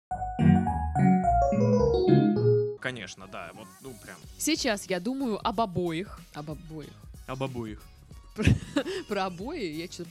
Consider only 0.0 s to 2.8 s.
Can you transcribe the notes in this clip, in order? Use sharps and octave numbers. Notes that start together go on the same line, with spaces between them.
G#1 F#5
F#2 D#3 F#3 A#3 F#5
F#5
D#2 G#5
C#3 F#3 F#5
A#1 F5
C#5
A#2 G#3
B4
B4
C#2 A#4
F#4
C#3 G#3 D#4 F4
A#2 G#4